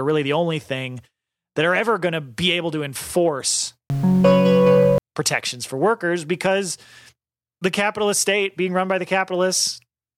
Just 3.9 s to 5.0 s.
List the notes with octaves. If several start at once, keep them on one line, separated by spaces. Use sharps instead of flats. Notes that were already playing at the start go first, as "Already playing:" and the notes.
Already playing: C#3
F#3
C#3 B4 C#5
F#3 B4 C#5
C#3 B4 C#5